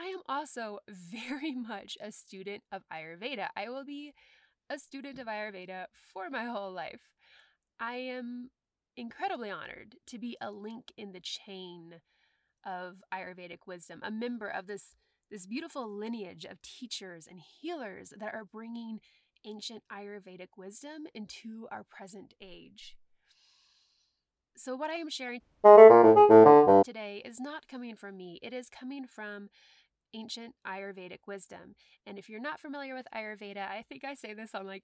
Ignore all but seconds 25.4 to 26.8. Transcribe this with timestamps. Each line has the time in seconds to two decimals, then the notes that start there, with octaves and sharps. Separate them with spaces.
25.65 G#3
25.78 A3
25.90 A#2
26.04 A2
26.16 G#4
26.30 A2
26.45 D3
26.67 G2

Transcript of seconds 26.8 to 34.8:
today is not coming from me, it is coming from ancient Ayurvedic wisdom. And if you're not familiar with Ayurveda, I think I say this on like